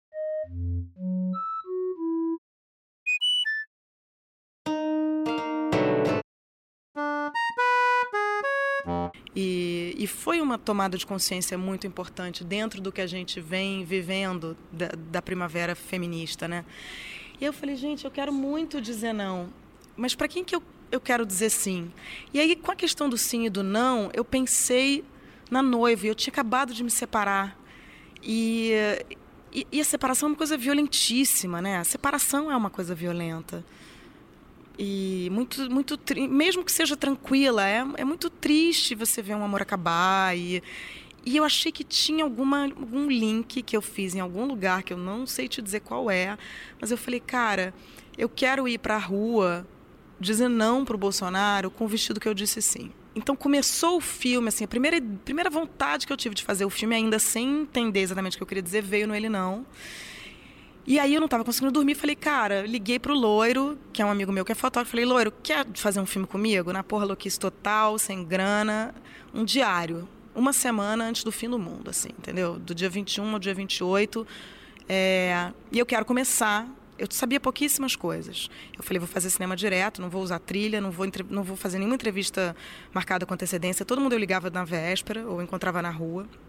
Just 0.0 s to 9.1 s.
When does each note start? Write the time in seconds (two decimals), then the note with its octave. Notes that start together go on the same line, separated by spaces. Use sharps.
0.13 D#5
0.46 F2
0.98 F#3
1.34 E6
1.66 F#4
1.97 E4
3.07 D#7
3.21 F#7
3.46 A6
4.66 D#4
5.26 A#3 F5
5.38 D#4
5.72 B2 D3 F#3 G3 A3
6.05 G#2 A3 A4
6.96 D4
7.35 A#5
7.58 B4
8.13 G#4
8.43 C#5
8.86 F2